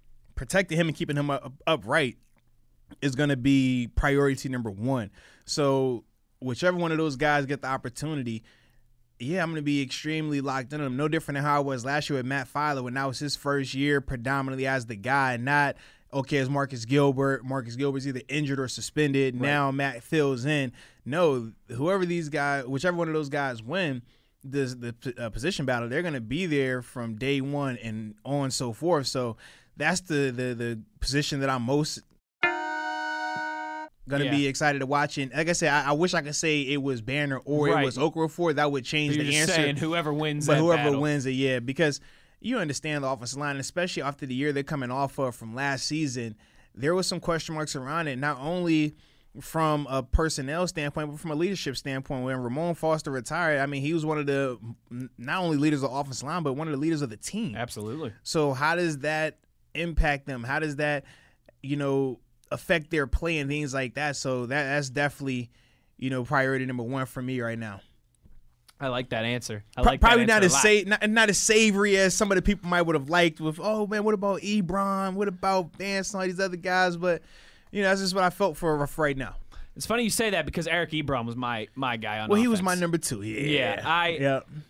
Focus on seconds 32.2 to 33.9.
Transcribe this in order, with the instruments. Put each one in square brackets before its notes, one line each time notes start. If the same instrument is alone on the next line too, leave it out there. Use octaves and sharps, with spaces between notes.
[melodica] D#4 [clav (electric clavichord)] F4 [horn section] F#5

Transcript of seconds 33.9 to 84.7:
gonna Yeah. be excited to watch. And like I said, I, I wish I could say it was Banner or Right. it was Okorafor. That would change You're the just answer. saying whoever wins But whoever battle. wins it, yeah, because you understand the offensive line, especially after the year they're coming off of from last season. There was some question marks around it, not only from a personnel standpoint, but from a leadership standpoint. When Ramon Foster retired, I mean, he was one of the not only leaders of the offensive line, but one of the leaders of the team. Absolutely. So how does that impact them? How does that, you know, affect their play and things like that? So that that's definitely, you know, priority number one for me right now. I like that answer. I like probably not as sa- not, not as savory as some of the people might would have liked. With oh man, what about Ebron? What about Vance and all these other guys? But you know, that's just what I felt for, right now. It's funny you say that because Eric Ebron was my my guy on. Well, he was my number two. Yeah, Yeah, I- yeah.